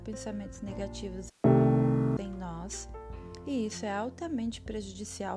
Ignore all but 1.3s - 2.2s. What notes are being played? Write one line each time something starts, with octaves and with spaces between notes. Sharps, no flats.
C2 C3 D#3 A3